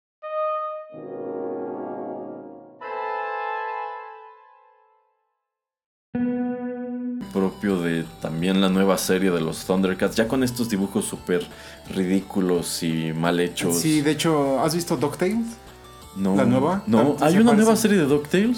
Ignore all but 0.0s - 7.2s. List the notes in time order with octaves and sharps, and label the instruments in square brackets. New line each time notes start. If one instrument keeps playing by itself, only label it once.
[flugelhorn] D#5
[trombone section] G#1 B2 D#3 A#3 C#4
[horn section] A4 B4 C5 E5 G#5 A5
[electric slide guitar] B3